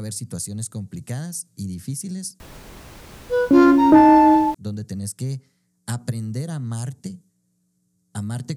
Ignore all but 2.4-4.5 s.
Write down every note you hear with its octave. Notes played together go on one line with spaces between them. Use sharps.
B4
C#4 F4
A#5
D#4 A5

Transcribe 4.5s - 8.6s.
donde tenés que aprender a amarte, amarte